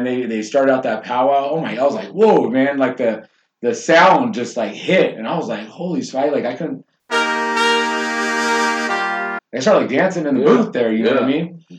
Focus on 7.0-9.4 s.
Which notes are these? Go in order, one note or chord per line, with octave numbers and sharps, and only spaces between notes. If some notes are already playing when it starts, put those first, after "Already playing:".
A#3 D#4 G4 A#4
A#4
A#4
G3 A#3 F4 G4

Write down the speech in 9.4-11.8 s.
I started like dancing in the Yeah. booth there. You know what I mean?